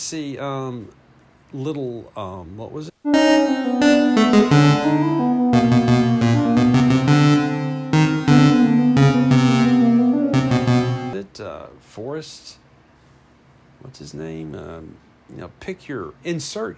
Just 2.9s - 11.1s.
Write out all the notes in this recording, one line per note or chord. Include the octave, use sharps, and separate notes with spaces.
D4
C#4 D#4
C4
B3
D4
A3
G#3
D3 C#4
D4
D#4
E4
B3
B3
B2 A#3
B2
B2
A#2
D4
A#3
B2 B3
C3
C3 C4
D3
D#3
D3 B3
C4
B3
A#3
B3
C#3 C4
B3
C4
C3 B3
A#3
B3
A#3
B3
D4
C#4
C3 C4
B2
B2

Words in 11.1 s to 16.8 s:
it? Uh, Forrest what's his name? Um, you know pick your insert